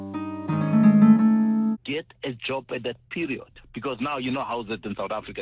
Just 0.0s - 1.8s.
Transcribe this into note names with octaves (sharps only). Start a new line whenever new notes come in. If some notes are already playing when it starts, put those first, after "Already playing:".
Already playing: G2
D#4
G#2 D#3 D#4
C#4
A3
G#3
A3
A3